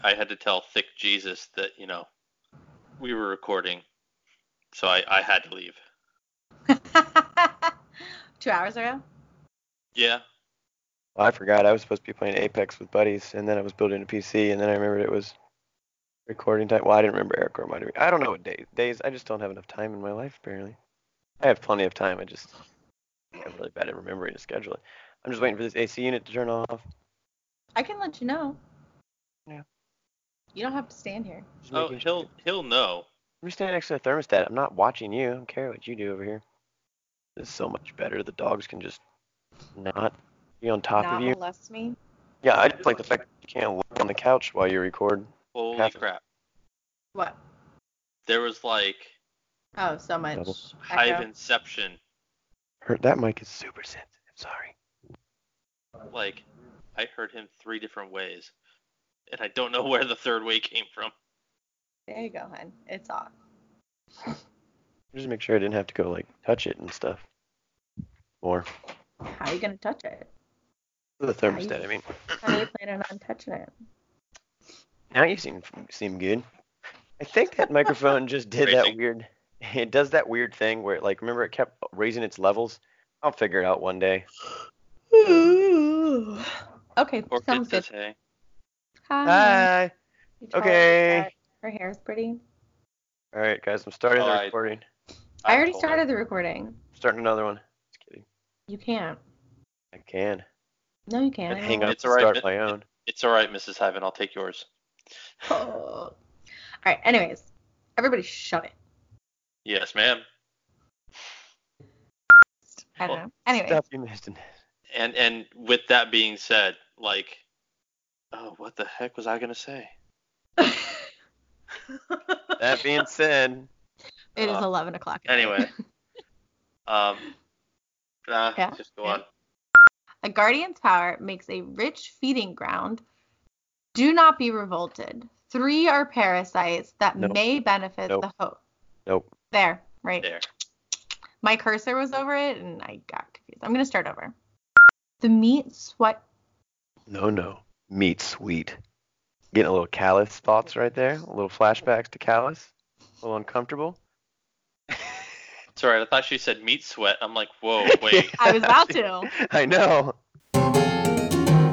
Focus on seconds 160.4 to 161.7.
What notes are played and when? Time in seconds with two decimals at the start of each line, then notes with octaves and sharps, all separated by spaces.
160.54 C3 A3 C5 C#5
160.74 F2 G#4 A4 F5
161.05 A#3
161.17 D#5
161.31 C#4 F4 F#4
161.46 D3 D#3 F#3 C4 F4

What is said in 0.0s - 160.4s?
I had to tell Thick Jesus that, you know, we were recording. So I, I had to leave. Two hours ago? Yeah. Well, I forgot. I was supposed to be playing Apex with buddies, and then I was building a PC, and then I remembered it was recording time. Well, I didn't remember Eric reminded me. I don't know what days. Days. I just don't have enough time in my life, apparently. I have plenty of time. I just I'm really bad at remembering to schedule it. I'm just waiting for this AC unit to turn off. I can let you know. Yeah. You don't have to stand here. Just Oh, he'll he'll know. I'm just standing next to the thermostat. I'm not watching you. I don't care what you do over here. This is so much better. The dogs can just not be on top Not of you. molest me. Yeah, I just like the fact that you can't look on the couch while you record. Holy Half- crap. What? There was like Oh, so much. Double. hive echo. inception. Her, that mic is super sensitive. Sorry. Like I heard him three different ways. And I don't know where the third way came from. There you go, hun. It's off. Just make sure I didn't have to go like touch it and stuff. Or How are you gonna touch it? the thermostat. I mean, How are you planning on touching it? now you seem seem good. I think that microphone just did that weird. It does that weird thing where, like, remember it kept raising its levels. I'll figure it out one day. okay, Orchid sounds good. Hi. Hi. You tell Okay. That Her hair is pretty. All right, guys, I'm starting Oh, the I- recording. I already told her. started the recording. starting another one. Just kidding. You can't. I can. No, you can't. I'd hang know. up It's all right, start but- my own. It's alright, Mrs. Hyven, I'll take yours. Oh. All right. Anyways, everybody, shut it. Yes, ma'am. I don't Well, know. Anyways, Stop you missed. And and with that being said, like oh what the heck was I gonna say? That being said, it is uh, 11 o'clock. Anyway. Um nah, Yeah, just go yeah. on. A guardian's power makes a rich feeding ground. Do not be revolted. Three are parasites that Nope. may benefit Nope. the host. nope. There, right. There. My cursor was over it and I got confused. I'm going to start over. The meat sweat. No, no. Meat sweet. Getting a little Calus thoughts right there. A little flashbacks to Calus. A little uncomfortable. It's alright, I thought she said meat sweat. I'm like, whoa, wait. I was about to. I know.